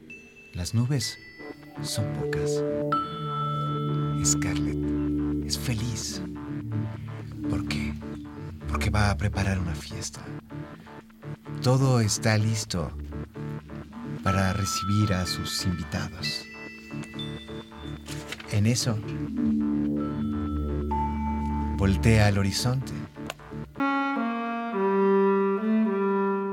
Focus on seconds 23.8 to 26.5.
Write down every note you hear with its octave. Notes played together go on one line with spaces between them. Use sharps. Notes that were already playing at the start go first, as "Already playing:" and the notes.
Already playing: C#4
A#3
G3
A3
G3